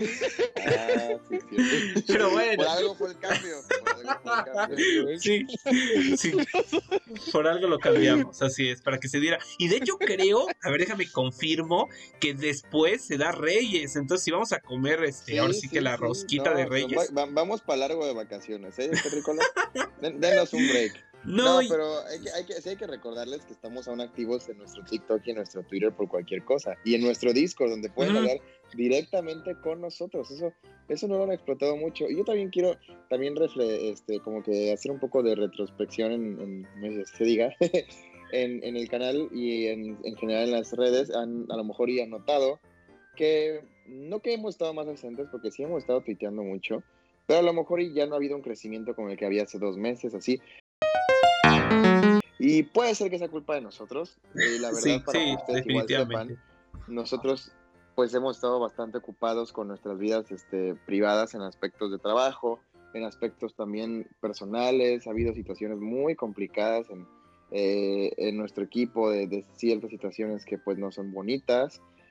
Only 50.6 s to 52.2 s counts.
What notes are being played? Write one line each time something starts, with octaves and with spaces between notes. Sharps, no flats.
D#5
F#5
C5
F5
D#2
A1
A3
F#3
G#3